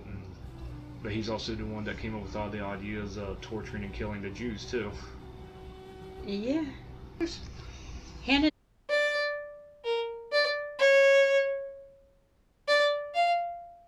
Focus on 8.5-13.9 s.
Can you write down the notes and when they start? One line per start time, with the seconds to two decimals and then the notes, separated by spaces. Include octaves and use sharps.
8.90 D5
9.84 A#4
10.32 D5
10.80 C#5
12.68 D5
13.15 F5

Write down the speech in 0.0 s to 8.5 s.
and but he's also the one that came up with all the ideas of torturing and killing the Jews too. Yeah. Hannah